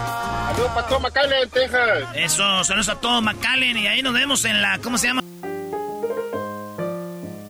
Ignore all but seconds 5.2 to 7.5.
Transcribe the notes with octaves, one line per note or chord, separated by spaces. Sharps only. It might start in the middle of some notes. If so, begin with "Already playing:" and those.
Already playing: F3
G2 G4
G#4
G#3
A#4
C5
A#4
G#2 C5
F3 D5
G#2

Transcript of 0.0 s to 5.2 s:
Saludos para todo McAllen, Texas. Eso, saludos a todo McAllen. Y ahí nos vemos en la, ¿cómo se llama?